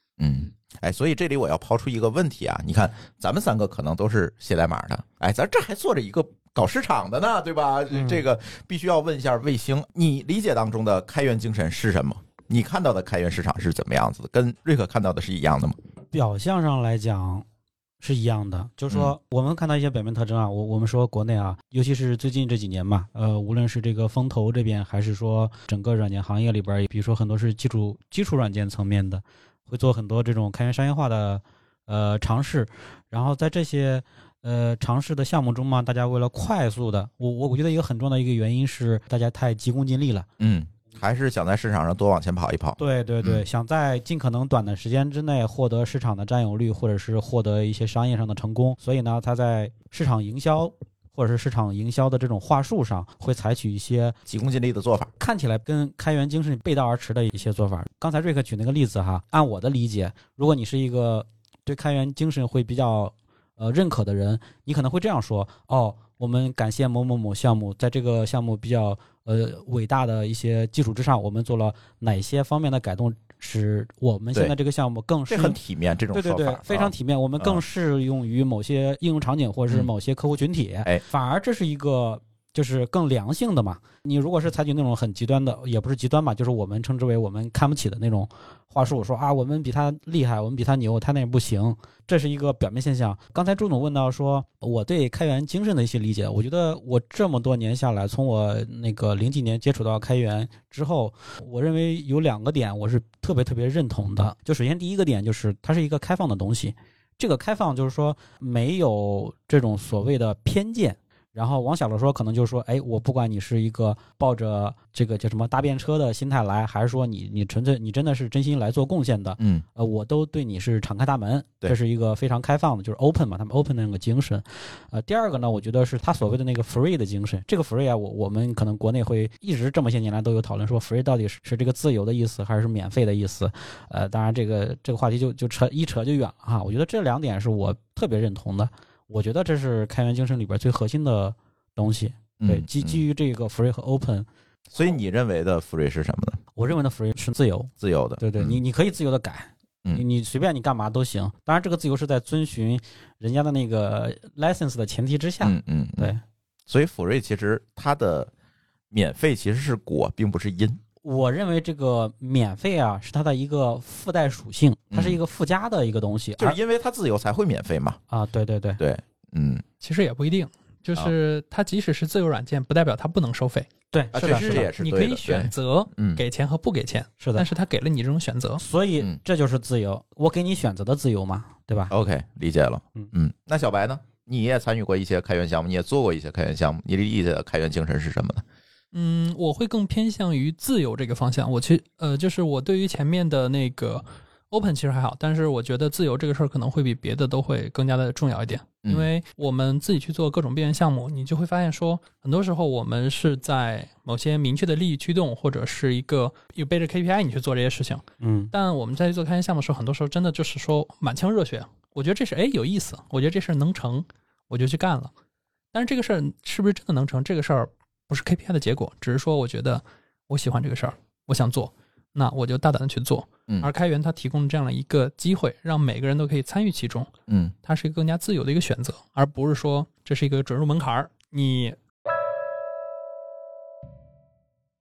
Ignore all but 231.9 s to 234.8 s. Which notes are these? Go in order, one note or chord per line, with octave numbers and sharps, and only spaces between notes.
C#5 D5 E5 B5 E6 G#6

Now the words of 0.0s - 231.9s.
嗯，哎，所以这里我要抛出一个问题啊，你看咱们三个可能都是写代码的，哎，咱这还做着一个搞市场的呢，对吧？嗯这个必须要问一下卫星，你理解当中的开源精神是什么？你看到的开源市场是怎么样子的？跟瑞克看到的是一样的吗？表象上来讲是一样的，就是说我们看到一些表面特征啊，我我们说国内啊，尤其是最近这几年嘛，呃，无论是这个风投这边，还是说整个软件行业里边，比如说很多是基础基础软件层面的，会做很多这种开源商业化的呃尝试，然后在这些。呃，尝试的项目中嘛，大家为了快速的，我我我觉得一个很重要的一个原因是大家太急功近利了。嗯，还是想在市场上多往前跑一跑。对对对，嗯想在尽可能短的时间之内获得市场的占有率，或者是获得一些商业上的成功，所以呢，他在市场营销或者是市场营销的这种话术上，会采取一些急功近利的做法。看起来跟开源精神背道而驰的一些做法。刚才瑞克举那个例子哈，按我的理解，如果你是一个对开源精神会比较呃认可的人，你可能会这样说：哦，我们感谢某某某项目，在这个项目比较呃伟大的一些基础之上，我们做了哪些方面的改动，使我们现在这个项目更适很体面，这种对对对，非常啊体面。我们更适用于某些应用场景或者是嗯某些客户群体。哎反而这是一个就是更良性的嘛。你如果是采取那种很极端的，也不是极端吧，就是我们称之为我们看不起的那种话术，说啊，我们比他厉害，我们比他牛，他那不行，这是一个表面现象。刚才朱总问到说我对开源精神的一些理解，我觉得我这么多年下来，从我那个零几年接触到开源之后，我认为有两个点我是特别特别认同的。就首先第一个点就是它是一个开放的东西，这个开放就是说没有这种所谓的偏见。然后往小了说，可能就是说，哎，我不管你是一个抱着这个叫什么搭便车的心态来，还是说你你纯粹你真的是真心来做贡献的，嗯呃，我都对你是敞开大门，对这是一个非常开放的，就是 open 嘛，他们 open 的那个精神。呃，第二个呢，我觉得是他所谓的那个 free 的精神。这个 free 啊，我我们可能国内会一直这么些年来都有讨论，说 free 到底是是这个自由的意思，还是免费的意思？呃，当然这个这个话题就就扯一扯就远了哈。我觉得这两点是我特别认同的，我觉得这是开源精神里边最核心的东西。对，嗯基基嗯于这个 free 和 open，所以你认为的 free 是什么呢？我认为的 free 是自由。自由的，对对，嗯你你可以自由的改，嗯你你随便你干嘛都行。当然，这个自由是在遵循 人家的那个 license 的前提之下。嗯嗯，嗯对，所以 free 其实它的 免费其实是果，并不是因。我认为这个免费啊是它的一个附带属性，它是一个附加的一个东西。就是因为它自由才会免费嘛。啊，对对对，对，嗯，其实也不一定，就是它即使是自由软件，不代表它不能收费。对，啊是的，是的，这是也是你可以选择嗯给钱和不给钱，是的但。是它给了你这种选择。所以嗯这就是自由，我给你选择的自由嘛，对吧？OK，理解了。嗯嗯，那小白呢？你也参与过一些开源项目，你也做过一些开源项目，你理解的开源精神是什么呢？嗯，我会更偏向于自由这个方向。我其实呃，就是我对于前面的那个 open 其实还好，但是我觉得自由这个事儿可能会比别的都会更加的重要一点。嗯因为我们自己去做各种边缘项目，你就会发现说，很多时候我们是在某些明确的利益驱动，或者是一个有背着 KPI 你去做这些事情。嗯但我们在去做开源项目的时候，很多时候真的就是说满腔热血，我觉得这事哎有意思，我觉得这事儿能成，我就去干了。但是这个事儿是不是真的能成？这个事儿 不是 KPI 的结果，只是说我觉得 我喜欢这个事儿，我想做，那我就大胆的去做。嗯而开源它提供这样的一个机会，让每个人都可以参与其中，嗯它是一个更加自由的一个选择，而不是说这是一个准入门槛儿，你